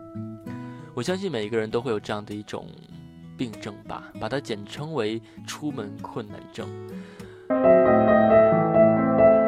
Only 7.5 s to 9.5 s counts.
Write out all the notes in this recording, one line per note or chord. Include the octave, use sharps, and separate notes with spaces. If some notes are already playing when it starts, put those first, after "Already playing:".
Already playing: C4 D#5
F#3 E5
A2 D#5
A2 D#5
A3 E5
E3
A2 E5
C4
A3 E5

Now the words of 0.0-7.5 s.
我相信每一个人都会有这样的一种病症吧，把它简称为出门困难症。